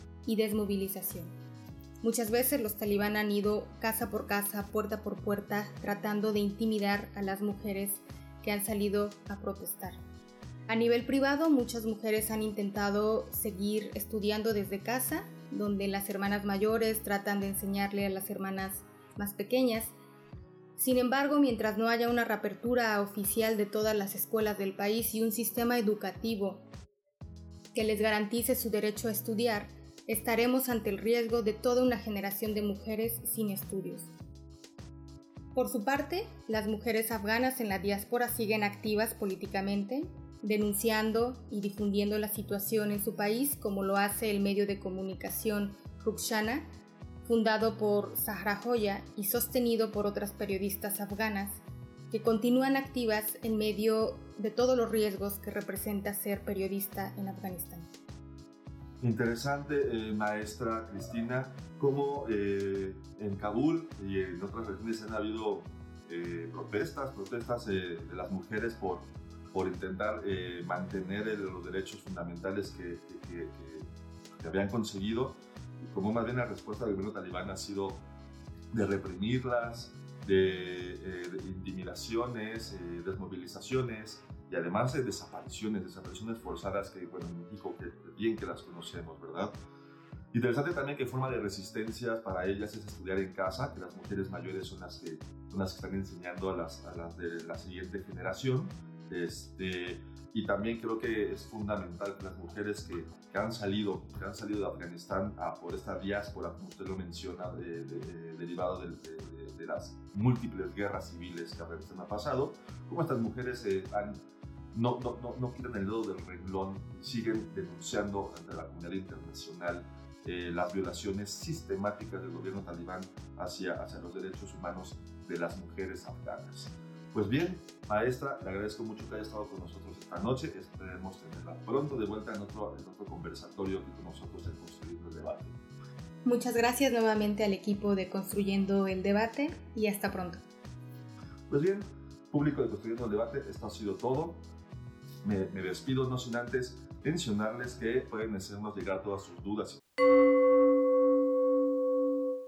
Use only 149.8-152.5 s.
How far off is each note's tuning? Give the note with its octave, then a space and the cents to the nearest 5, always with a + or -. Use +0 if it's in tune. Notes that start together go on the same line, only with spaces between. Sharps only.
C#4 +20 C5 -45 C#6 +0